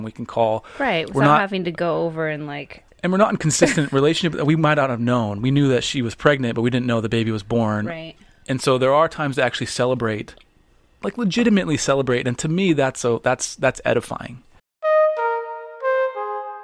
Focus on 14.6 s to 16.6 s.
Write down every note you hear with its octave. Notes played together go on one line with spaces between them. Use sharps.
D#5
A#4
C5
G#4